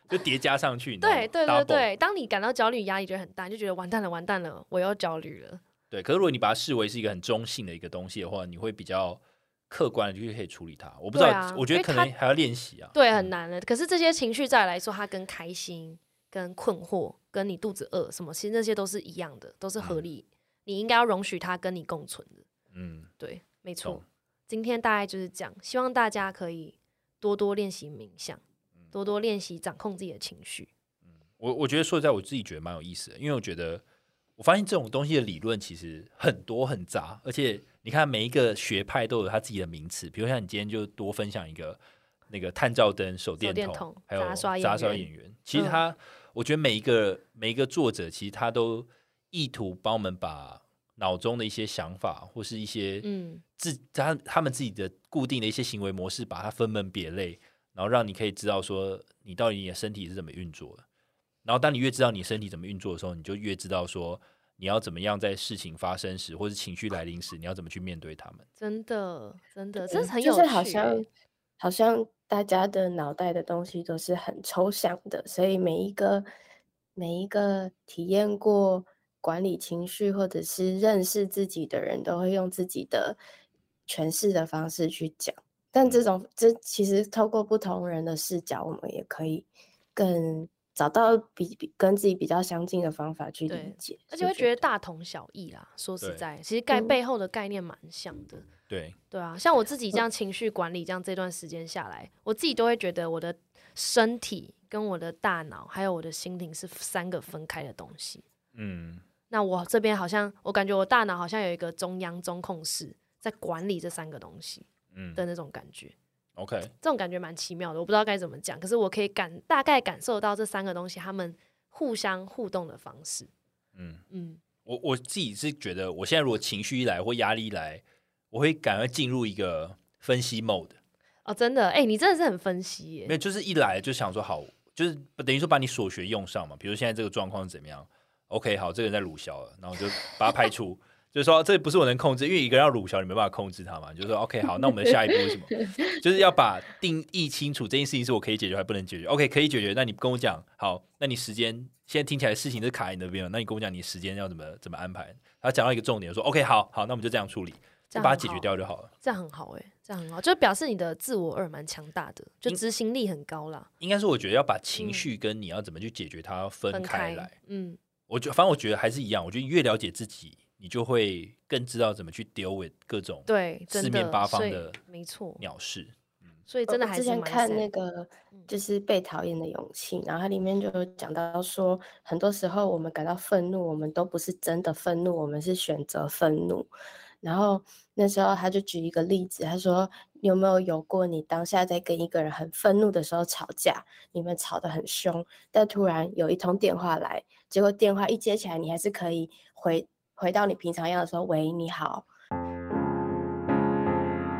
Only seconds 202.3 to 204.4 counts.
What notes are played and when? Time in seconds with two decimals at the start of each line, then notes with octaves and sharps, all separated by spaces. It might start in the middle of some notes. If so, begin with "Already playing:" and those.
202.31 F2
202.70 C#3 F3 G#3
203.10 F2
203.48 C#3 F3 G#3
203.87 F2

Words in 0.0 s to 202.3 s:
就叠加上去，对对对对。当你感到焦虑、压力就很大，就觉得完蛋了，完蛋了，我又焦虑了。对，可是如果你把它视为是一个很中性的一个东西的话，你会比较客观的就可以处理它。我不知道，我觉得可能还要练习啊。对，很难的。可是这些情绪再来说，它跟开心、跟困惑、跟你肚子饿什么，其实那些都是一样的，都是合理。你应该要容许它跟你共存的。嗯，对，没错。今天大概就是这样，希望大家可以多多练习冥想。多多练习掌控自己的情绪。嗯，我我觉得说在我自己觉得蛮有意思的，因为我觉得我发现这种东西的理论其实很多很杂，而且你看每一个学派都有他自己的名词，比如像你今天就多分享一个那个探照灯、手电筒，还有杂耍演员。其实他，我觉得每一个每一个作者，其实他都意图帮我们把脑中的一些想法或是一些嗯自他他们自己的固定的一些行为模式，把它分门别类。然后让你可以知道说你到底你的身体是怎么运作的，然后当你越知道你身体怎么运作的时候，你就越知道说你要怎么样在事情发生时或者情绪来临时，你要怎么去面对他们。真的，真的，这是很有趣。好像好像大家的脑袋的东西都是很抽象的，所以每一个每一个体验过。管理情绪或者是认识自己的人都会用自己的诠释的方式去讲，但这种这其实透过不同人的视角，我们也可以更找到比比跟自己比较相近的方法去理解，而且会觉得大同小异啦。说实在，其实概背后的概念蛮像的。对对啊，像我自己这样情绪管理，这样这段时间下来，我自己都会觉得我的身体跟我的大脑还有我的心灵是三个分开的东西。嗯，那我这边好像我感觉我大脑好像有一个中央中控室在管理这三个东西，嗯的那种感觉。OK，这种感觉蛮奇妙的，我不知道该怎么讲，可是我可以感大概感受到这三个东西他们 互相互动的方式。嗯嗯，我我自己是觉得，我现在如果情绪一来或压力一来。我会赶快进入一个分析 mode 哦，真的，哎，你真的是很分析耶。没有，就是一来就想说好，就是等于说把你所学用上嘛。比如现在这个状况是怎么样？OK，好，这个人在鲁小了，然后就 把他排除，就是说这不是我能控制，因为一个人要鲁小，你没办法控制他嘛。就是说 OK，好，那我们的下一步是什么？就是要把定义清楚，这件事情是我可以解决还不能解决。OK，可以解决，那你跟我讲，好，那你时间 现在听起来事情是卡在你那边了，那你跟我讲你时间要怎么怎么安排？他讲到一个重点，说 OK，好好，那我们就这样处理。就把它解决掉就好了，这样很好哎，这样很好，就表示你的自我二蛮强大的，就执行力很高啦。应该是我觉得要把情绪跟你要怎么去解决它分开来。嗯，我觉反正我觉得还是一样，我觉得越了解自己，你就会更知道怎么去 deal with 各种对四面八方的没错鸟事。嗯，所以真的还是之前看那个就是被讨厌的勇气，然后它里面就讲到说，很多时候我们感到愤怒，我们都不是真的愤怒，我们是选择愤怒。然后那时候他就举一个例子，他说：“你有没有有过你当下在跟一个人很愤怒的时候吵架，你们吵得很凶，但突然有一通电话来，结果电话一接起来，你还是可以回回到你平常样的时候，喂，你好。”